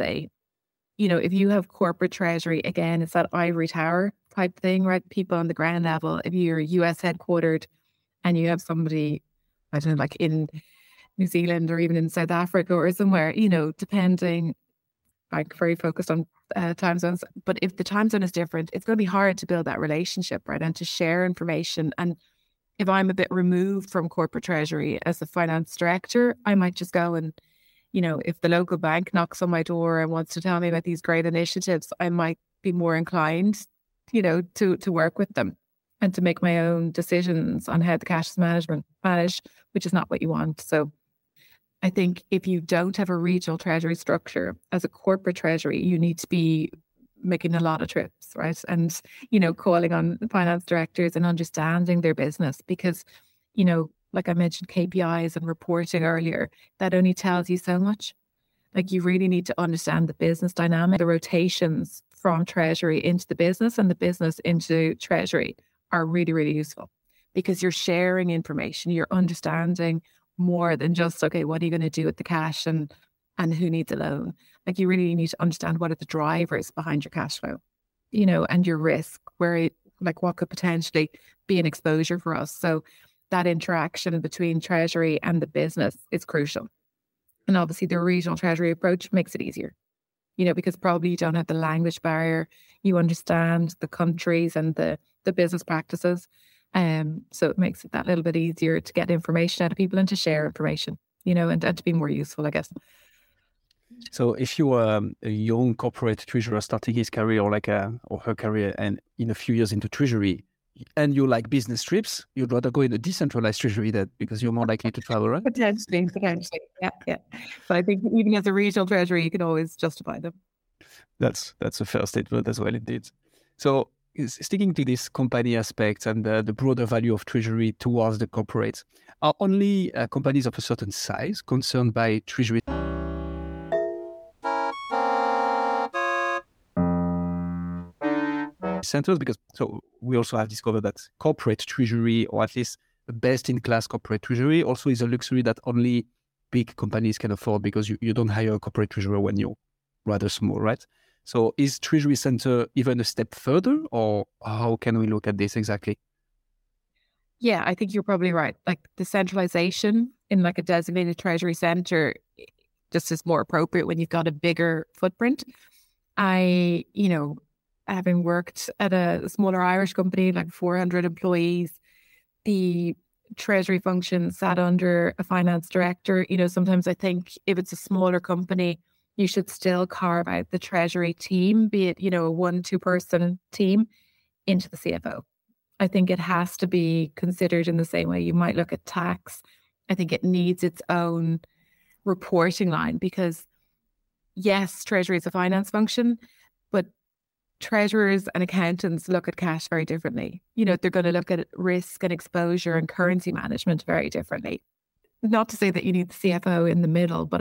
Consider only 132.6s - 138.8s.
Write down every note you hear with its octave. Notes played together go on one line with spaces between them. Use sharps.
C#2 E3 G3 C#4
F4 G#4 A#4 E5
C#4 E4 A#4
C#6
A#3 C4 C#4 A#4
F4 C#5 D#6
F2
D3 D4 D#4
E2 F#3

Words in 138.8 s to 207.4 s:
centers? Because so we also have discovered that corporate treasury, or at least the best in class corporate treasury, also is a luxury that only big companies can afford because you, you don't hire a corporate treasurer when you're rather small, right? So is treasury center even a step further, or how can we look at this exactly? Yeah, I think you're probably right. Like the centralization in like a designated treasury center eh, just is more appropriate when you've got a bigger footprint. I, you know, having worked at a smaller Irish company, like 400 employees, the treasury function sat under a finance director. You know, sometimes I think if it's a smaller company, you should still carve out the treasury team, be it, you know, a one, two person team into the CFO. I think it has to be considered in the same way you might look at tax. I think it needs its own reporting line because, yes, Treasury is a finance function, but treasurers and accountants look at cash very differently. You know, they're going to look at risk and exposure and currency management very differently. Not to say that you need the CFO in the middle, but